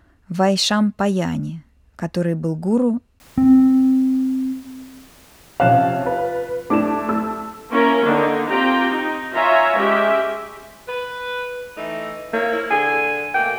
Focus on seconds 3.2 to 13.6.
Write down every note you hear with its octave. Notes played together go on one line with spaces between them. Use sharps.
C4
C3 F3 C#4 F5 F#6 E7
F4 B4
A3 D4 E4 D6 E7
A3 E6
A#3 C#4 E4 A#4
D3 D#3 A#3 D4 D#4
C4 F4 G4 G5 A#5
D#4
F4 C#5 E5 G#5 A#5
G#3 C#4 G4 D#5 E5
B4
E3 A3 D#4
A#3 E4 C#5 E5
F3 E4
D3 G#5
B2 A3 A#3 G5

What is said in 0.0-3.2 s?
Вайшам Паяне, который был гуру